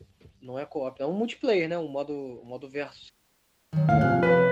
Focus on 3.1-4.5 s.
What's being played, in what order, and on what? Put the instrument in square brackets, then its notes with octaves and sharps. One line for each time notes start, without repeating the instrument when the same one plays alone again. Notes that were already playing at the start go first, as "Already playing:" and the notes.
[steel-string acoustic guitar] D#3 F#3
[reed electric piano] D#2 A2 [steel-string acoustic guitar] G#4 C#5 [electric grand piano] F5
[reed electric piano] C3 F3 F#6 [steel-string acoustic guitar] C#4
[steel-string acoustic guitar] G4 C#5 E5 [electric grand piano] B4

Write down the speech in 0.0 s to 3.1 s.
Não é co-op, é um multiplayer, né? Um modo, um modo versus.